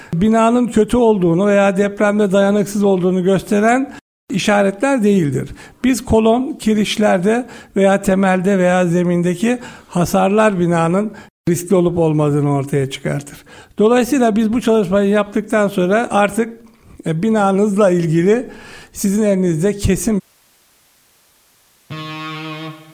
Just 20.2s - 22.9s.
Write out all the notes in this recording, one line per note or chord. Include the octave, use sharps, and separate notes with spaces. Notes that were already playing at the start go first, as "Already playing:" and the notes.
D#3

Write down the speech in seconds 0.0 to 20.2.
binanın kötü olduğunu veya depremde dayanıksız olduğunu gösteren işaretler değildir. Biz kolon, kirişlerde veya temelde veya zemindeki hasarlar binanın riskli olup olmadığını ortaya çıkartır. Dolayısıyla biz bu çalışmayı yaptıktan sonra artık e, binanızla ilgili sizin elinizde kesin